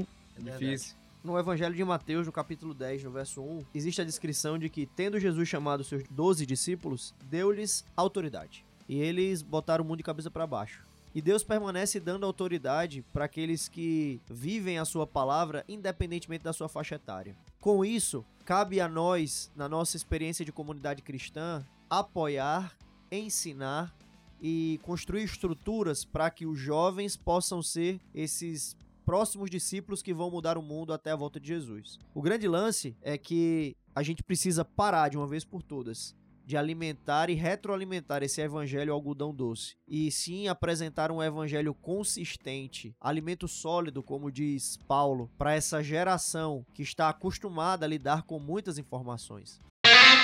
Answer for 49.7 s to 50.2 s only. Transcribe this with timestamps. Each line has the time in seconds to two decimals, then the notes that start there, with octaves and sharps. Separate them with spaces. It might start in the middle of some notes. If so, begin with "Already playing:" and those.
49.85 A#3
49.93 B3
50.01 C4